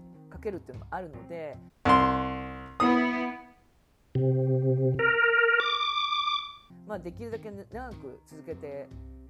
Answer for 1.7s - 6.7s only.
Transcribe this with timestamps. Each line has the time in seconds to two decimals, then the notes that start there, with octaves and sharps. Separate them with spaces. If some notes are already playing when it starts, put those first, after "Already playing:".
1.85 C2 C6
2.80 B3 E4 D#6
4.15 C3
4.99 A#4
5.60 D6